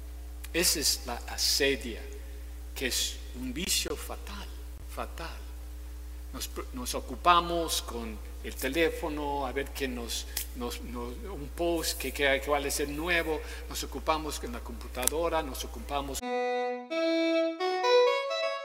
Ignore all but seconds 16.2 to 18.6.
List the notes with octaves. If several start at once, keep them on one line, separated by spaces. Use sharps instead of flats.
B3
E4
F#4
B4
C#5
E5
C#5